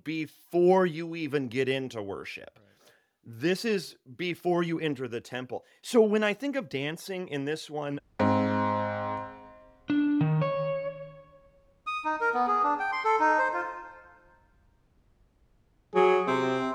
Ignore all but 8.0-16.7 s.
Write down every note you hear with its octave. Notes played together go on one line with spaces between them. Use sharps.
G#2 C4
D4
D#3
C#5
D#6
D#4
A#4
B3
G#4
D4
G5
C6
A4
D#4
C5
F4
F#3 G#4
C3 C4